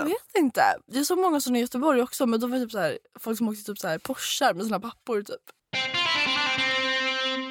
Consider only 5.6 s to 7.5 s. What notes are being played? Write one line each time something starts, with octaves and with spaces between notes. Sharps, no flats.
C4
F4
E4
D4
C4
D4
C4
C4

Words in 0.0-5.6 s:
vet inte. Det är så många som i Göteborg också men då var det typ så här, folk som åkte typ så här Porschar med sina pappor typ.